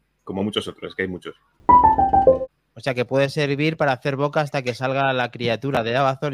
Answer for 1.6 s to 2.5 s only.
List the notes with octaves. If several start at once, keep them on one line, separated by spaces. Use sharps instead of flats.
B5
A5
G5
G5
C5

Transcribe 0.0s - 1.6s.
como muchos otros, es que hay muchos.